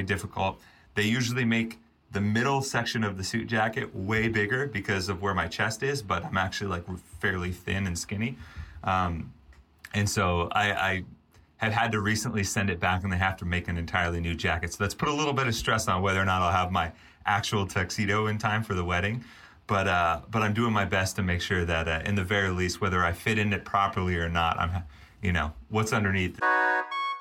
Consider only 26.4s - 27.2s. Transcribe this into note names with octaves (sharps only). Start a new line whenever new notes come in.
D#4 F#4 B4 C#5
C#6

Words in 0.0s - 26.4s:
difficult. They usually make the middle section of the suit jacket way bigger because of where my chest is, but I'm actually like fairly thin and skinny. Um, and so I, I have had to recently send it back and they have to make an entirely new jacket. So that's put a little bit of stress on whether or not I'll have my actual tuxedo in time for the wedding. But uh, but I'm doing my best to make sure that uh, in the very least, whether I fit in it properly or not, I'm you know what's underneath